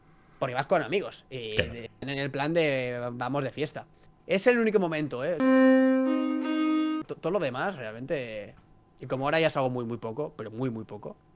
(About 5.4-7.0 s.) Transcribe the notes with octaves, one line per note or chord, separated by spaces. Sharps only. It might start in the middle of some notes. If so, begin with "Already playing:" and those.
Already playing: C4
D#4
D#4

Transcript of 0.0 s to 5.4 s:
Porque vas con amigos. Y Claro. de- en el plan de vamos de fiesta. Es el único momento, ¿eh?